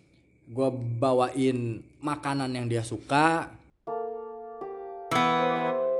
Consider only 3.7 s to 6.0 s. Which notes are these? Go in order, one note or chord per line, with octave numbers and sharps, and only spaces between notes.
A#3 A4
G4
E3 B3
C5
E5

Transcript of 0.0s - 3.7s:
Gue bawain makanan yang dia suka.